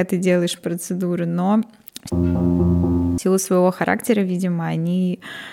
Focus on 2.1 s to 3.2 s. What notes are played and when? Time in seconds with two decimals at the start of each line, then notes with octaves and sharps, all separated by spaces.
2.12 F2
2.35 F2
2.59 F2
2.83 F2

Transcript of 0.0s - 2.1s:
ты делаешь процедуры, но в